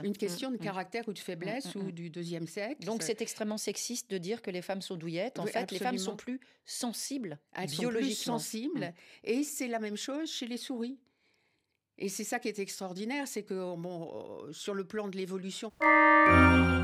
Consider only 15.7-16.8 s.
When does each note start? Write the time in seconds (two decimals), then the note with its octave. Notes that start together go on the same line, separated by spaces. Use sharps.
15.82 D#4 D5 A#5 B6 C7
16.26 F2 C4 F#4 F6 G6 D7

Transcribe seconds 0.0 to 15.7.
Une question de mm, mm. caractère ou de faiblesse mm, ou du deuxième sexe. Donc c'est extrêmement sexiste de dire que les femmes sont douillettes. En fait, les femmes sont plus sensibles, Elles biologiquement. Sont plus sensibles. Et c'est la même chose chez les souris. Et c'est ça qui est extraordinaire, c'est que bon, euh, sur le plan de l'évolution,